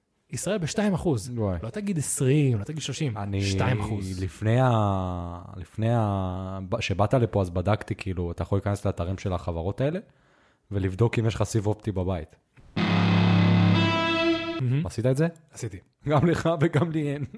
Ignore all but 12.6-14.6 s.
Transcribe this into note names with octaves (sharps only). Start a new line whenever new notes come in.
G#2 F3
E4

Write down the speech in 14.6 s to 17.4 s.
עשית את זה? עשיתי. גם לך וגם לי אין.